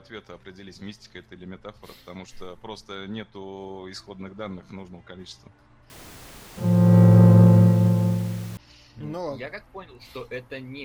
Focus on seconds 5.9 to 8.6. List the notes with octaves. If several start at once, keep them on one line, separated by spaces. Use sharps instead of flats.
A2 F3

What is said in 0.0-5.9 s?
ответа определить, мистика это или метафора, потому что просто нету исходных данных нужного количества.